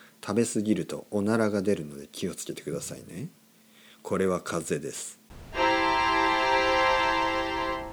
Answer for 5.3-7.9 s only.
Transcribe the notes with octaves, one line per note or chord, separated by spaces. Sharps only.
E4 G4 C5 A5 A#5 C6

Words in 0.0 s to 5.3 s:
食べ過ぎるとおならが出るので気をつけてくださいね。これは風邪です。